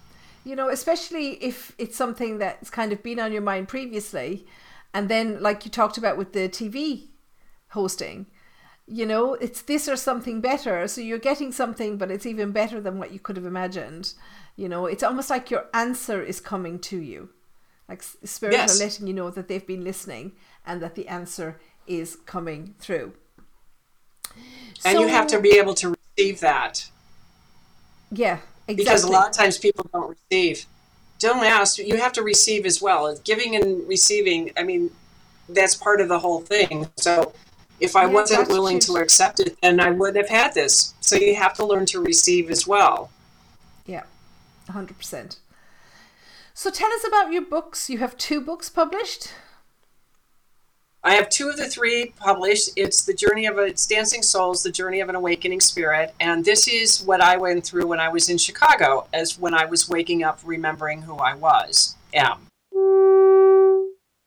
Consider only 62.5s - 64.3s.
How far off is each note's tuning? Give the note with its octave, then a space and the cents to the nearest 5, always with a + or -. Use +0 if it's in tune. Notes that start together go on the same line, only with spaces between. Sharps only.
G4 -35